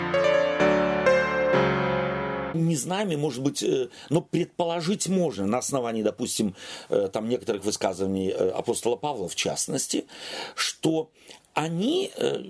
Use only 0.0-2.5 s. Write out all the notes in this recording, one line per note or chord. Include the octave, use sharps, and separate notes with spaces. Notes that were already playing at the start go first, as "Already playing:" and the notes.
Already playing: F2 D3 F3
C#5
D5
C#5
D2 D3 F#3 D5
C5
C#2 C#3 F#3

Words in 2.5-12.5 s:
не знаем, и, может быть, э, но предположить можно на основании, допустим, э, там некоторых высказываний э, апостола Павла, в частности, что они,